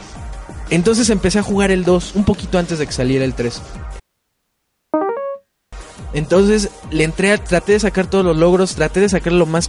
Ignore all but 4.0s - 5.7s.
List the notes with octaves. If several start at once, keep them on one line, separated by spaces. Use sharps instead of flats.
D#4
G4
A#4
C#5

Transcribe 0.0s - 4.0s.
Entonces empecé a jugar el 2 un poquito antes de que saliera el 3.